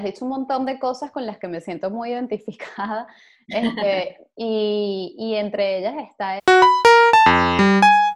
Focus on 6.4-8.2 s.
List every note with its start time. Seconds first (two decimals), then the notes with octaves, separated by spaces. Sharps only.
6.48 F#4
6.62 B5
6.85 A#4
7.13 A5
7.26 F2
7.59 G3
7.82 G#5